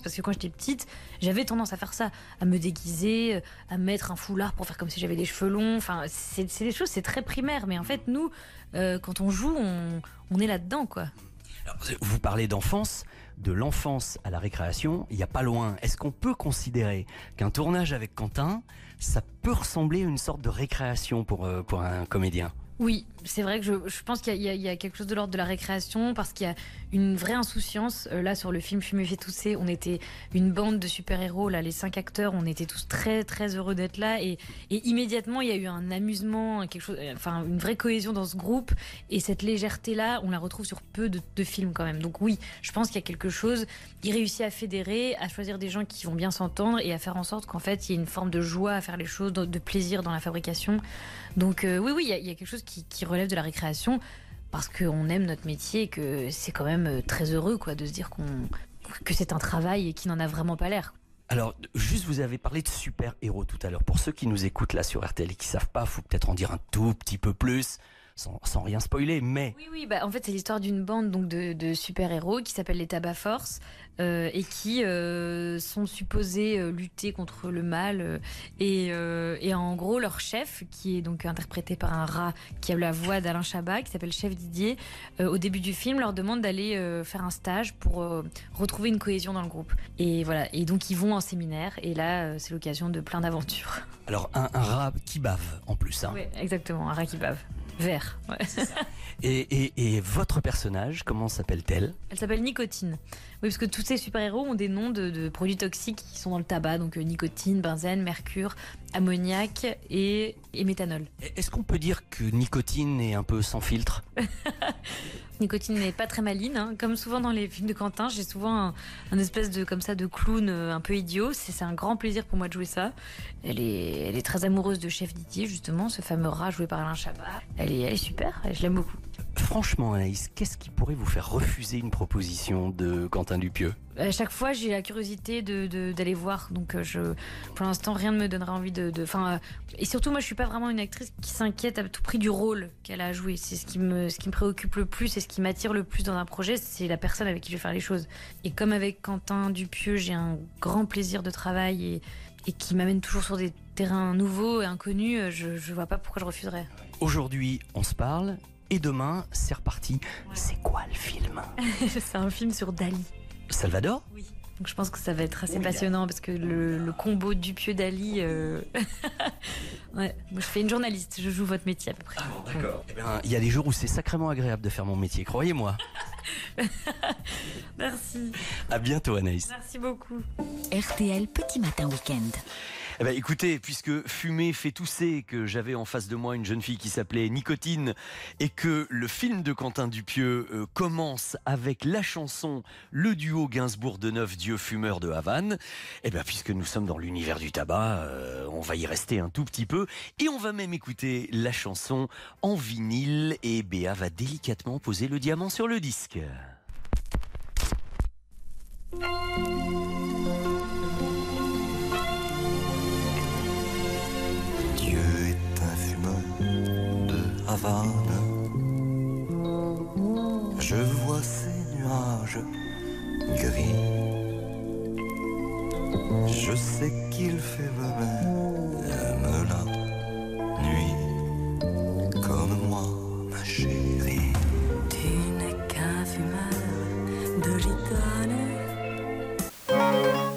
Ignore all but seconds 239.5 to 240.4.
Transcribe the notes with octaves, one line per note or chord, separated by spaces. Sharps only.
C#3 G#3 C#4 C5
A#4
C5
C5
C#5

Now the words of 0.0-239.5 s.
Parce que quand j'étais petite, j'avais tendance à faire ça. À me déguiser, à mettre un foulard pour faire comme si j'avais des cheveux longs. Enfin, c'est des choses, c'est très primaire. Mais en fait, nous, euh, quand on joue, on, on est là-dedans, quoi. Vous parlez d'enfance, de l'enfance à la récréation, il n'y a pas loin. Est-ce qu'on peut considérer qu'un tournage avec Quentin, ça peut ressembler à une sorte de récréation pour, euh, pour un comédien? Oui, c'est vrai que je, pense qu'il y, a- quelque chose de l'ordre de la récréation parce qu'il y a une vraie insouciance. Euh, là, sur le film Fumer fait tousser, on était une bande de super-héros, là, les cinq acteurs, on était tous très très heureux d'être là et, immédiatement il y a eu un amusement, quelque chose, euh, enfin une vraie cohésion dans ce groupe et cette légèreté-là, on la retrouve sur peu de, films quand même. Donc oui, je pense qu'il y a quelque chose. Il réussit à fédérer, à choisir des gens qui vont bien s'entendre et à faire en sorte qu'en fait il y ait une forme de joie à faire les choses, de plaisir dans la fabrication. Donc euh, oui, oui, il y, a- il y a quelque chose qui, qui relève de la récréation parce qu'on aime notre métier et que c'est quand même euh, très heureux quoi de se dire que c'est un travail et qui n'en a vraiment pas l'air. Alors, juste, vous avez parlé de super-héros tout à l'heure. Pour ceux qui nous écoutent là sur RTL et qui savent pas, faut peut-être en dire un tout petit peu plus, sans, sans rien spoiler, mais... Oui, oui, bah, en fait, c'est l'histoire d'une bande donc de, de super-héros qui s'appelle les Tabac Force euh, et qui euh, sont supposés euh, lutter contre le mal. et, et en gros, leur chef, qui est donc interprété par un rat qui a la voix d'Alain Chabat, qui s'appelle Chef Didier, au début du film, leur demande d'aller faire un stage pour retrouver une cohésion dans le groupe. Et voilà, et donc ils vont en séminaire, et là, c'est l'occasion de plein d'aventures. Alors, un, un rat qui bave, en plus. Hein. Oui, exactement, un rat qui bave. Vert. ouais. Et, et, et votre personnage, comment s'appelle-t-elle? Elle s'appelle Nicotine. Oui, parce que tous ces super-héros ont des noms de, de produits toxiques qui sont dans le tabac, donc euh, nicotine, benzène, mercure, ammoniac et, et méthanol. Est-ce qu'on peut dire que nicotine est un peu sans filtre? Nicotine n'est pas très maline, hein. comme souvent dans les films de Quentin. J'ai souvent un, un espèce de comme ça de clown euh, un peu idiot. C'est c'est un grand plaisir pour moi de jouer ça. Elle est, elle est très amoureuse de Chef Didier justement, ce fameux rat joué par Alain Chabat. Elle est, elle est super. Je l'aime beaucoup. Franchement, Anaïs, qu'est-ce qui pourrait vous faire refuser une proposition de Quentin Dupieux? À chaque fois, j'ai la curiosité de- de- d'aller voir. Donc, euh, je, pour l'instant, rien ne me donnera envie de. de- Enfin, euh, et surtout, moi, je suis pas vraiment une actrice qui s'inquiète à tout prix du rôle qu'elle a à jouer. C'est ce qui me, ce qui me préoccupe le plus et ce qui m'attire le plus dans un projet, c'est la personne avec qui je vais faire les choses. Et comme avec Quentin Dupieux, j'ai un grand plaisir de travail et, et qui m'amène toujours sur des terrains nouveaux et inconnus, euh, je, je vois pas pourquoi je refuserais. Aujourd'hui, on se parle, et demain, c'est reparti. C'est quoi le film? C'est un film sur Dali. Salvador? Oui. Donc je pense que ça va être assez passionnant parce que le, le combo Dupieux Dali. euh, ouais, moi je fais une journaliste, je joue votre métier à peu près. D'accord. Eh bien, il y a des jours où c'est sacrément agréable de faire mon métier, croyez-moi. Merci. À bientôt, Anaïs. Merci beaucoup. RTL Petit Matin Week-end. Eh ben, écoutez, puisque fumer fait tousser, que j'avais en face de moi une jeune fille qui s'appelait Nicotine, et que le film de Quentin Dupieux euh, commence avec la chanson Le duo Gainsbourg-Deneuve, Dieu fumeur de Havane, eh ben, puisque nous sommes dans l'univers du tabac, euh, on va y rester un tout petit peu, et on va même écouter la chanson en vinyle, et Béa va délicatement poser le diamant sur le disque. Je vois ces nuages gris. Je sais qu'il fait même la nuit comme moi, ma chérie. Tu n'es qu'un fumeur de gitane.